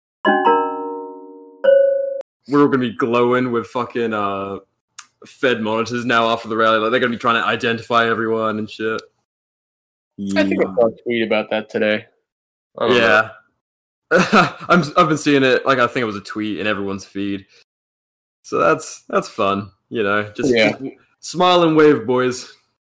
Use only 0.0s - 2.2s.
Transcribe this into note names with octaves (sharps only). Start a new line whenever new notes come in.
C#4 D4 F#4 D#5 C6
D4 A#4 A#5 C6
C5 C#5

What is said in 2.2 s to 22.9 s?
we're all gonna be glowing with fucking uh Fed monitors now after the rally? Like they're gonna be trying to identify everyone and shit. I think I saw a tweet about that today. I don't know. Yeah. I'm, I've been seeing it. Like I think it was a tweet in everyone's feed. So that's that's fun. You know, just, Yeah. just smile and wave, boys.